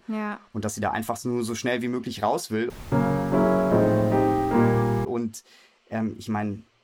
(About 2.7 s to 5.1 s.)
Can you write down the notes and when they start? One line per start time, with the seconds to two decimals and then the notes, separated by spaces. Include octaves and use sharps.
2.92 C#3 F#3 A#3
3.32 F#3 A#3 C#4 E4 G#4
3.71 A2 F3 G#3 C4 D#4
4.11 C4 D#4 G4 C5
4.51 A#2 G3 A#3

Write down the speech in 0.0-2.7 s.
Ja. Und dass sie da einfach nur so schnell wie möglich raus will.